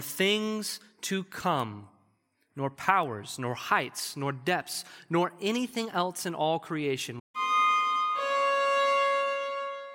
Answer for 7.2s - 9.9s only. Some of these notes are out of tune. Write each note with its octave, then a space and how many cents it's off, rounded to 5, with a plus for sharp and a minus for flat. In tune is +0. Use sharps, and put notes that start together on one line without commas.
C6 +0 D#6 -15
C#5 +0 F5 +0